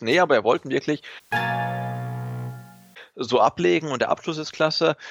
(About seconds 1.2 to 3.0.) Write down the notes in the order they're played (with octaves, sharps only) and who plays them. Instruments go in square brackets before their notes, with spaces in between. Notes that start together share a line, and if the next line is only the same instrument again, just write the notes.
[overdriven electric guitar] B1 [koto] F#3 A#3 [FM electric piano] G#5 F6 A6